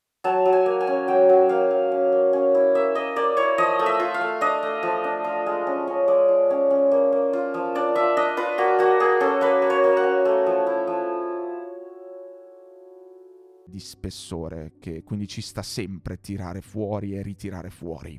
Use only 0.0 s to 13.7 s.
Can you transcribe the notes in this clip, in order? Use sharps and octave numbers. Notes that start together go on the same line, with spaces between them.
F#3 A5
F#3
G#5
A#3
G#5
C#4
F#3 G5
F#3
A#3 F5
F#3
C#4
A#3
C#4
E4
A#3 E5
A#3 D#5
A#3 D5
E4 C#5
F3 D#5
A3
E5
F4
F5
A3
D4 D#5
A3
F3
D4
F4
G#3
C#4
C#4
G#3 D5
F4
C#4
C#4
A#3
A#3
F4
F3
D4 D5
F4 E5
D4 D#5
F4 B4
A#3 F#4
A#3 F#4
A#3 G#4
C#4 A4
A#3 B4
A#3
C#5
A#3
F#5
C#4
A3
F3
E4
F3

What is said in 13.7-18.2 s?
di spessore, che quindi ci sta sempre tirare fuori e ritirare fuori.